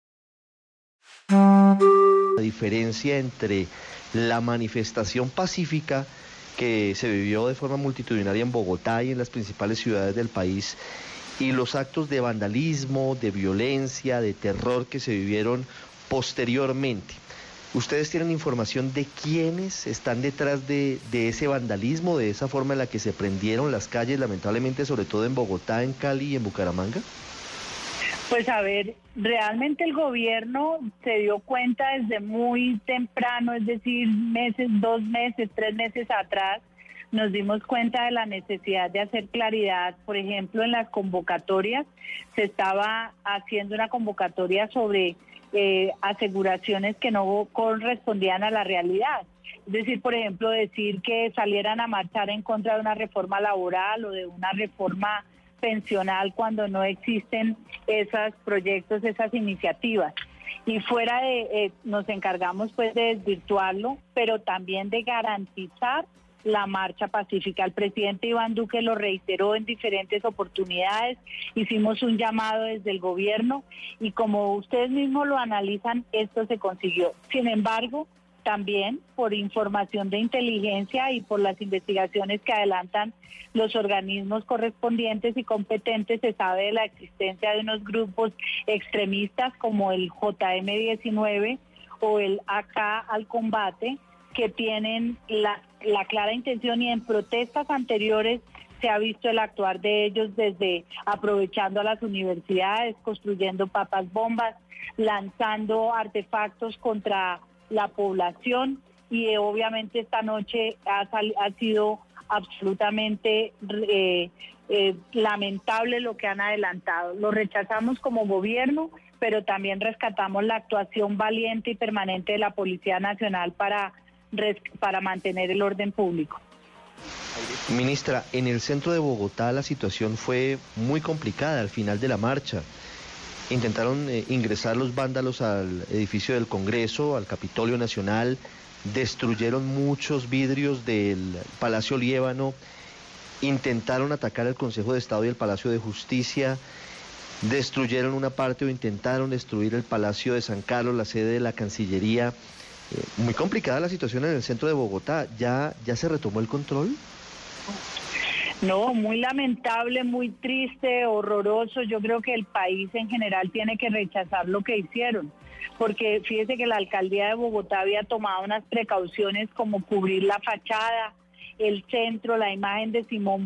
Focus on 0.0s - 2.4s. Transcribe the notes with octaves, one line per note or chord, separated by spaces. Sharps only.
G3
G4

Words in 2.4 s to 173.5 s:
diferencia entre la manifestación pacífica que se vivió de forma multitudinaria en Bogotá y en las principales ciudades del país y los actos de vandalismo, de violencia, de terror que se vivieron posteriormente. ¿Ustedes tienen información de quiénes están detrás de, de, ese vandalismo, de esa forma en la que se prendieron las calles, lamentablemente, sobre todo en Bogotá, en Cali y en Bucaramanga? Pues a ver, realmente el gobierno se dio cuenta desde muy temprano, es decir, meses, dos meses, tres meses atrás, nos dimos cuenta de la necesidad de hacer claridad, por ejemplo, en las convocatorias, se estaba haciendo una convocatoria sobre eh, aseguraciones que no correspondían a la realidad. Es decir, por ejemplo, decir que salieran a marchar en contra de una reforma laboral o de una reforma pensional cuando no existen esos proyectos, esas iniciativas. Y fuera de, eh, nos encargamos pues de desvirtuarlo, pero también de garantizar la marcha pacífica. El presidente Iván Duque lo reiteró en diferentes oportunidades, hicimos un llamado desde el gobierno y como ustedes mismos lo analizan, esto se consiguió. Sin embargo, también por información de inteligencia y por las investigaciones que adelantan los organismos correspondientes y competentes, se sabe de la existencia de unos grupos extremistas como el JM19 o el AK al combate, que tienen la, la clara intención y en protestas anteriores se ha visto el actuar de ellos desde aprovechando a las universidades, construyendo papas bombas, lanzando artefactos contra la población y eh, obviamente esta noche ha, ha sido absolutamente eh, eh, lamentable lo que han adelantado. Lo rechazamos como gobierno, pero también rescatamos la actuación valiente y permanente de la Policía Nacional para para mantener el orden público. Ministra, en el centro de Bogotá la situación fue muy complicada al final de la marcha. Intentaron eh, ingresar los vándalos al edificio del Congreso, al Capitolio Nacional, destruyeron muchos vidrios del Palacio Liébano, intentaron atacar el Consejo de Estado y el Palacio de Justicia, destruyeron una parte o intentaron destruir el Palacio de San Carlos, la sede de la Cancillería. Muy complicada la situación en el centro de Bogotá. ¿Ya, ya se retomó el control? No, muy lamentable, muy triste, horroroso. Yo creo que el país en general tiene que rechazar lo que hicieron, porque fíjese que la alcaldía de Bogotá había tomado unas precauciones como cubrir la fachada, el centro, la imagen de Simón